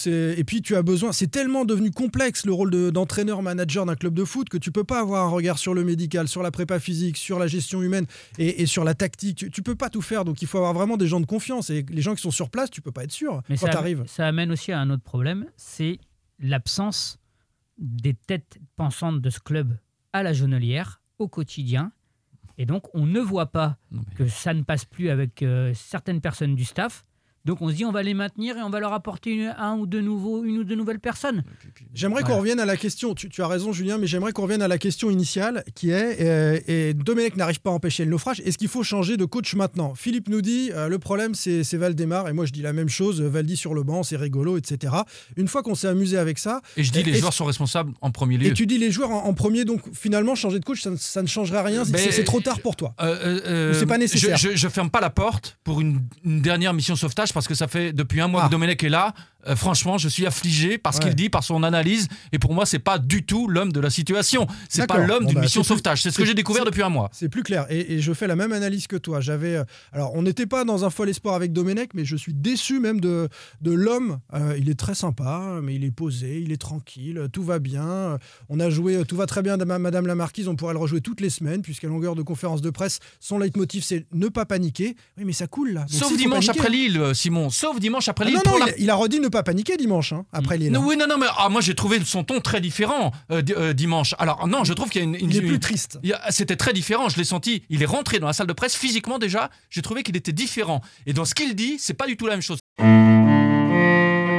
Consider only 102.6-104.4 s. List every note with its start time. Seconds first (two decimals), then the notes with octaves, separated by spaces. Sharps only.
102.80 A2
103.23 D3
103.68 F3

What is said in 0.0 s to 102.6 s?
Et puis tu as besoin. C'est tellement devenu complexe le rôle de- d'entraîneur-manager d'un club de foot que tu peux pas avoir un regard sur le médical, sur la prépa physique, sur la gestion humaine et, et sur la tactique. Tu, tu peux pas tout faire. Donc il faut avoir vraiment des gens de confiance. Et les gens qui sont sur place, tu peux pas être sûr Mais quand ça, tu arrives. ça amène aussi à un autre problème, c'est l'absence des têtes pensantes de ce club à la Jonelière, au quotidien. Et donc, on ne voit pas Non, mais- que ça ne passe plus avec euh, certaines personnes du staff. Donc, on se dit, on va les maintenir et on va leur apporter une, un ou deux nouveaux, une ou deux nouvelles personnes. J'aimerais Voilà. qu'on revienne à la question, tu, tu as raison Julien, mais j'aimerais qu'on revienne à la question initiale qui est, euh, et Domenech n'arrive pas à empêcher le naufrage, est-ce qu'il faut changer de coach maintenant? Philippe nous dit, euh, le problème c'est c'est Valdemar, et moi je dis la même chose, Valdi sur le banc, c'est rigolo, etc. Une fois qu'on s'est amusé avec ça, Et je dis, les joueurs sont responsables en premier lieu. et tu dis les joueurs en, en premier, donc finalement changer de coach, ça, ne- ça ne changerait rien, c'est- trop tard pour toi? Euh, c'est pas nécessaire. Je, je, je ferme pas la porte pour une, une dernière mission sauvetage parce que ça fait depuis un mois Ah. que Domenech est là. Euh, franchement, je suis affligé par ce Ouais. qu'il dit, par son analyse. Et pour moi, c'est pas du tout l'homme de la situation. C'est pas l'homme Bon, d'une bah, mission sauvetage. C'est ce que j'ai découvert depuis un mois. C'est plus clair. Et, et je fais la même analyse que toi. J'avais, euh, alors, on n'était pas dans un fol espoir avec Domenech, mais je suis déçu même de, de l'homme. Euh, il est très sympa, mais il est posé, il est tranquille, tout va bien. On a joué, tout va très bien, Madame la Marquise. On pourrait le rejouer toutes les semaines, puisqu'à longueur de conférence de presse, son leitmotiv, c'est ne pas paniquer. Oui, mais ça coule là. Donc, Sauf dimanche après Lille, Simon. Sauf dimanche après Ah Lille. non, non, la- il, il a redit ne pas paniquer dimanche, hein, après Lille. Non, hein. oui, non, non, mais ah, moi j'ai trouvé son ton très différent euh, euh, dimanche. Alors non, je trouve qu'il y a une, une- Il est plus une- triste. C'était très différent, je l'ai senti. Il est rentré dans la salle de presse physiquement déjà. J'ai trouvé qu'il était différent. Et dans ce qu'il dit, c'est pas du tout la même chose.